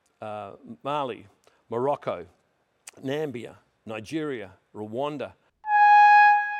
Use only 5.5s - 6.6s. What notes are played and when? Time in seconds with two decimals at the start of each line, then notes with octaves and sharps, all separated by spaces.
5.66 G#5